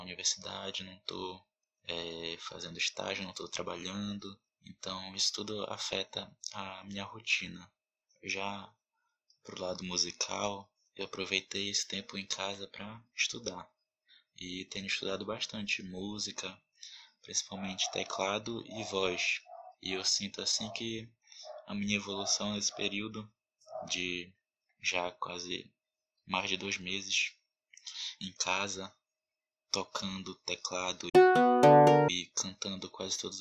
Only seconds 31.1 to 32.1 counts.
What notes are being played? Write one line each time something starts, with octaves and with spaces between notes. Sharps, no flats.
F#4
B3
D3
A#4